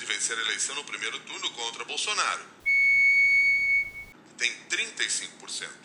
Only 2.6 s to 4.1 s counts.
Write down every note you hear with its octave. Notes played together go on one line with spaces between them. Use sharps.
C#7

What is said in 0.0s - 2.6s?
vencer a eleição no primeiro turno contra Bolsonaro,